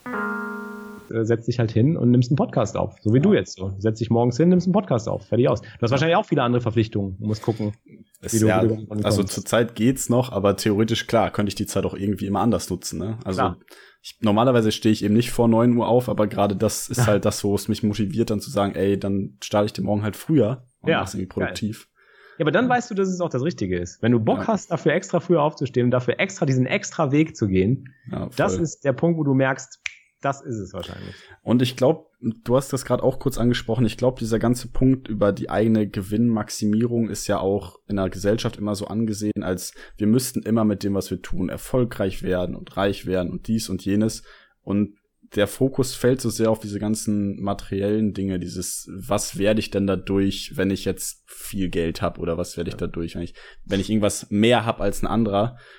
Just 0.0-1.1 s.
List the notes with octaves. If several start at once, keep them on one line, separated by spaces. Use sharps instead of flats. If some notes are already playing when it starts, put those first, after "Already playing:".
B3
G#3 A#3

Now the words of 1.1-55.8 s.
äh, setzt dich halt hin und nimmst einen Podcast auf. So wie ja. du jetzt. So. Setz dich morgens hin, nimmst einen Podcast auf. Fertig aus. Du hast wahrscheinlich auch viele andere Verpflichtungen. Du musst gucken. Es, wie du, ja, wie du also zurzeit geht's noch, aber theoretisch klar, könnte ich die Zeit auch irgendwie immer anders nutzen. Ne? Also ich, normalerweise stehe ich eben nicht vor neun Uhr auf, aber gerade das ist halt das, wo es mich motiviert, dann zu sagen, ey, dann starte ich den Morgen halt früher und ja, mach's irgendwie produktiv. Geil. Ja, aber dann weißt du, dass es auch das Richtige ist. Wenn du Bock ja. hast, dafür extra früher aufzustehen dafür extra diesen extra Weg zu gehen, ja, das ist der Punkt, wo du merkst, das ist es wahrscheinlich. Und ich glaube, du hast das gerade auch kurz angesprochen. Ich glaube, dieser ganze Punkt über die eigene Gewinnmaximierung ist ja auch in der Gesellschaft immer so angesehen, als wir müssten immer mit dem, was wir tun, erfolgreich werden und reich werden und dies und jenes. Und der Fokus fällt so sehr auf diese ganzen materiellen Dinge, dieses, was werde ich denn dadurch, wenn ich jetzt viel Geld habe oder was werde ich dadurch, wenn ich, wenn ich irgendwas mehr habe als ein anderer.